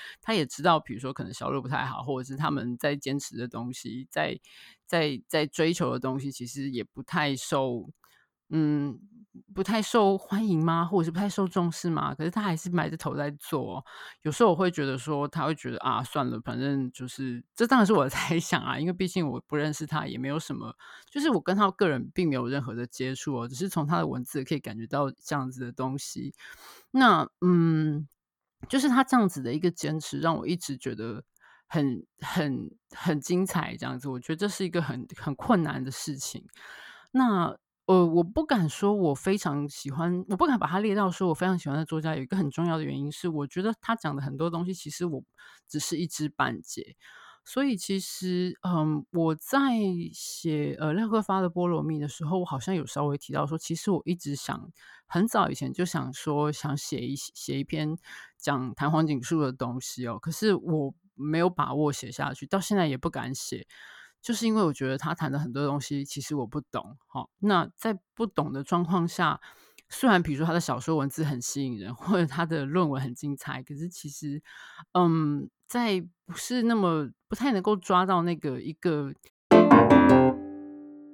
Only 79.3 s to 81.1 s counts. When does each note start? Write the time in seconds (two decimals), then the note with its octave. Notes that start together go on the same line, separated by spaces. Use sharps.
79.51 F3 A3 D4
79.71 D2 G2 A#2
79.90 F2 D4
80.09 C3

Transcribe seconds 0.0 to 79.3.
他也知道，比如说可能销路不太好，或者是他们在坚持的东西，在在在追求的东西，其实也不太受嗯。不太受欢迎吗？或者是不太受重视吗？可是他还是埋着头在做。有时候我会觉得说，他会觉得啊，算了，反正就是这当然是我的 猜想啊，因为毕竟我不认识他，也没有什么，就是我跟他个人并没有任何的接触哦，只是从他的文字可以感觉到这样子的东西。那嗯，就是他这样子的一个坚持，让我一直觉得很很很精彩。这样子，我觉得这是一个很很困难的事情。那。呃，我不敢说我非常喜欢，我不敢把它列到说我非常喜欢的作家。有一个很重要的原因是，我觉得他讲的很多东西，其实我只是一知半解。所以其实，嗯，我在写呃廖克发的《菠萝蜜》的时候，我好像有稍微提到说，其实我一直想，很早以前就想说，想写一写一篇讲谈黄锦树的东西哦，可是我没有把握写下去，到现在也不敢写。就是因为我觉得他谈的很多东西，其实我不懂。好，那在不懂的状况下，虽然比如说他的小说文字很吸引人，或者他的论文很精彩，可是其实，嗯，在不是那么不太能够抓到那个一个